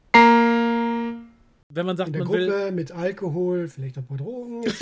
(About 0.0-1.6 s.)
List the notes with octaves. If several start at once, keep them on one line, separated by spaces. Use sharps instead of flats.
A#3 A#5 C7